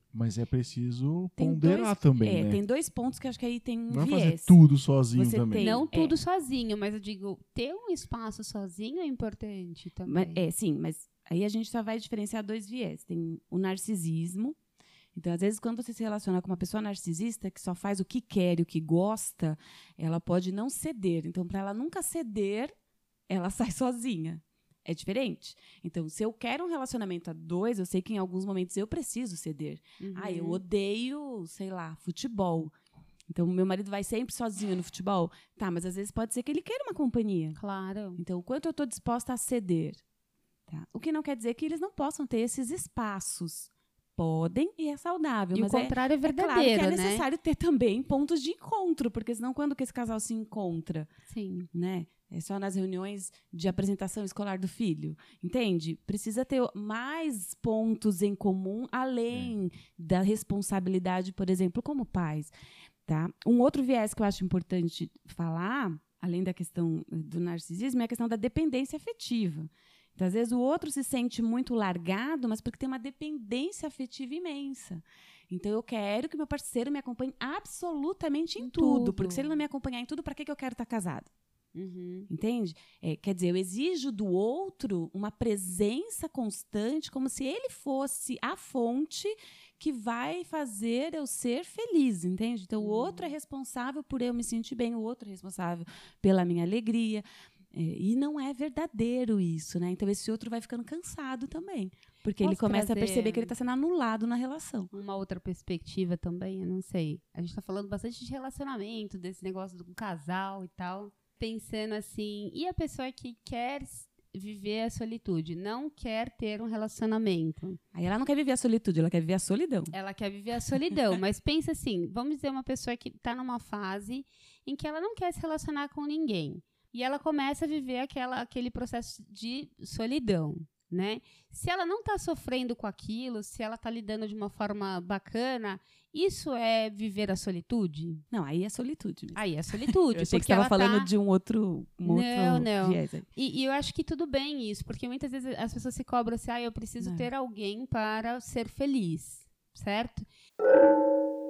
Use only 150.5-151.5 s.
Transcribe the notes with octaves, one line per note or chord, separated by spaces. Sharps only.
D#4 A#4 C5 C#5